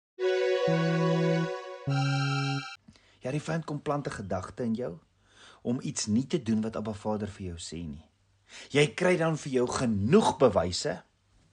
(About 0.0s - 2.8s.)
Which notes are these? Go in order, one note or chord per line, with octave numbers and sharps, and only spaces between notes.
F#4 B4 C#5
E3
C#3 G5 E6 F6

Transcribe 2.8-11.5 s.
Ja, die vyand kom plant 'n gedagte in jou om iets nie te doen wat Abba Vader vir jou sê nie. Jy kry dan vir jou genoeg bewyse